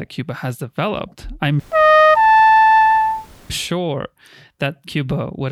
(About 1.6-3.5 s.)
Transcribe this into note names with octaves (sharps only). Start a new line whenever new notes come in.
D#5
A5